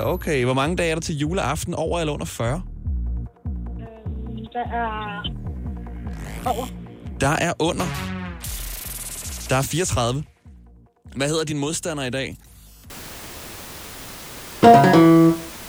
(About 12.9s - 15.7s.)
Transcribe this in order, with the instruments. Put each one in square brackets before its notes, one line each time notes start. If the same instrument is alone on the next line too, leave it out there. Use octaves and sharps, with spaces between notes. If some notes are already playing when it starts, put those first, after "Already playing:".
[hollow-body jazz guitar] A#3
C#3
F#3
E3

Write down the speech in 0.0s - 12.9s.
Okay, hvor mange dage er der til juleaften? Over eller under 40? Der er over. Der er under. Der er 34. Hvad hedder din modstander i dag?